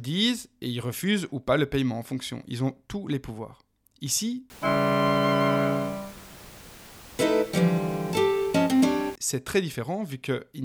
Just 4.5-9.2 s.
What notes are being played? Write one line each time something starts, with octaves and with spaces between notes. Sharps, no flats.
C#3 E3 G3 C6
A3 D#4 E4 A4 B4
D3 E3 F3 G3
G4 A4 A5
F3 C#4 D#5 A5
C4
G3 D4 C#5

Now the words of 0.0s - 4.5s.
disent et ils refusent ou pas le paiement en fonction. Ils ont tous les pouvoirs. Ici,